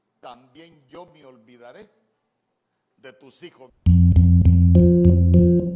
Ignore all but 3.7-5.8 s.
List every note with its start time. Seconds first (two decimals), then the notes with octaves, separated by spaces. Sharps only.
3.86 F2
4.16 F2
4.45 F2
4.75 F3
5.05 F2
5.34 F3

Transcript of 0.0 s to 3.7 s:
también yo me olvidaré de tus hijos.